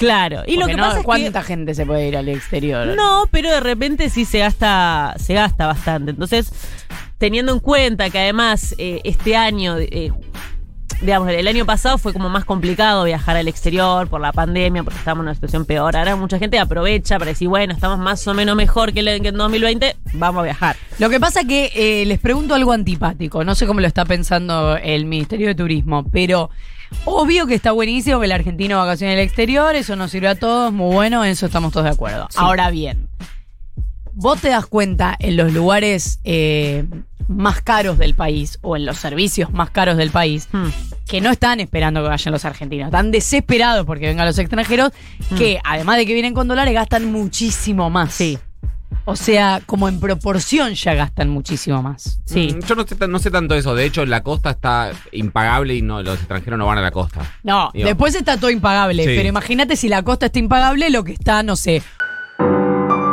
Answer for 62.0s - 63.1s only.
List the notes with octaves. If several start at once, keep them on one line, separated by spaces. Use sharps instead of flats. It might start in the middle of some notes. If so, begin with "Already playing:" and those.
Already playing: F#6
F#2 D3 G3 B3
D6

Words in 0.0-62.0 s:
Claro. Y lo que no, pasa es que... ¿Cuánta gente se puede ir al exterior? No, pero de repente sí se gasta, se gasta bastante. Entonces, teniendo en cuenta que además eh, este año, eh, digamos, el año pasado fue como más complicado viajar al exterior por la pandemia, porque estábamos en una situación peor. Ahora mucha gente aprovecha para decir, bueno, estamos más o menos mejor que en 2020, vamos a viajar. Lo que pasa que eh, les pregunto algo antipático, no sé cómo lo está pensando el Ministerio de Turismo, pero obvio que está buenísimo que el argentino vacacione el exterior, eso nos sirve a todos, muy bueno, en eso estamos todos de acuerdo. Ahora bien, vos te das cuenta en los lugares eh, más caros del país o en los servicios más caros del país Hmm. que no están esperando que vayan los argentinos, están desesperados porque vengan los extranjeros, que además de que vienen con dólares gastan muchísimo más. Sí. O sea, como en proporción ya gastan muchísimo más. Sí. Mm, Yo no sé, no sé tanto eso. De hecho, la costa está impagable y no los extranjeros no van a la costa. No, Digo. después está todo impagable, Sí. pero imagínate si la costa está impagable, lo que está, no sé,